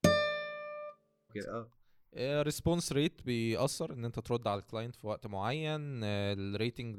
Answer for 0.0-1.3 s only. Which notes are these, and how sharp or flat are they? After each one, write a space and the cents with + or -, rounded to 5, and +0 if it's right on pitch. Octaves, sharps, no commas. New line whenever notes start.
D5 +25